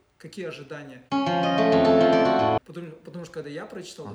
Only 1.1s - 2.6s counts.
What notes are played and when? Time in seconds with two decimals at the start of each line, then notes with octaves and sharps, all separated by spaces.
1.12 C#4
1.26 F3
1.43 D#5
1.58 A3
1.72 F2
1.85 A4
2.00 F3
2.13 D5
2.25 F#4
2.39 A2